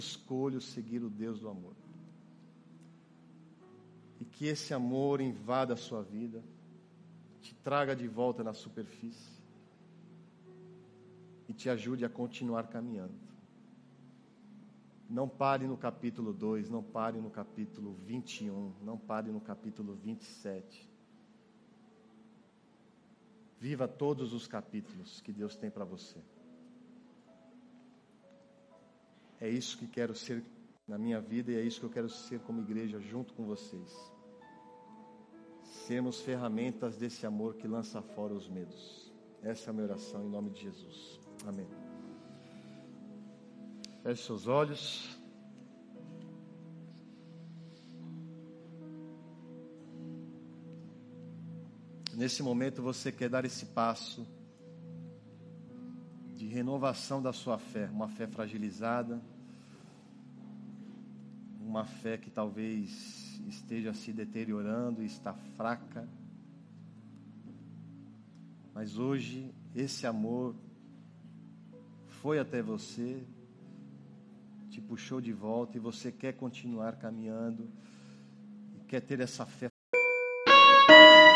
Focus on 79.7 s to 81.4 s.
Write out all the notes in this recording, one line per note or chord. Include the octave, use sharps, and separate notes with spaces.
B4 D7
C#5
D#4 D#5 B5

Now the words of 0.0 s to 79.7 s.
escolho seguir o Deus do amor. E que esse amor invada a sua vida, te traga de volta na superfície e te ajude a continuar caminhando. Não pare no capítulo 2, não pare no capítulo 21, não pare no capítulo 27. Viva todos os capítulos que Deus tem para você. É isso que quero ser na minha vida e é isso que eu quero ser como igreja junto com vocês. Sermos ferramentas desse amor que lança fora os medos. Essa é a minha oração em nome de Jesus. Amém. Feche seus olhos. Nesse momento você quer dar esse passo de renovação da sua fé, uma fé fragilizada, uma fé que talvez esteja se deteriorando e está fraca. Mas hoje esse amor foi até você, te puxou de volta e você quer continuar caminhando e quer ter essa fé